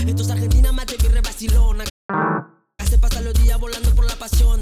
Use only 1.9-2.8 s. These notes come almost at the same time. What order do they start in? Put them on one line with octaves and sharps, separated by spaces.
G3 D#3 A3 E3 F#3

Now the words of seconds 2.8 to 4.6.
Se pasan los días volando por la pasión.